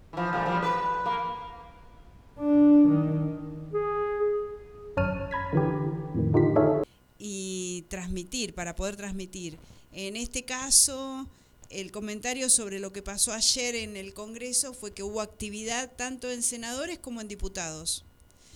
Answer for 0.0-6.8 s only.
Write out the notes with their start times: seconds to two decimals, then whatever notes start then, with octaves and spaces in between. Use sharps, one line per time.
0.13 E3 F3
0.33 A#2 G3 A3
0.46 F3 G3
0.62 B4
1.06 A#3
2.39 D4
2.89 D#3
3.73 G#4
4.97 G#1 F#2 C#5 A5 F6 D#7
5.31 A#5 B5 G#6 B6
5.53 D3 E3 G4
6.14 F2 A2 D#3
6.33 D3 D#4 F4 G4 B6
6.56 D#4 G#4 A4 C#5 E5 F5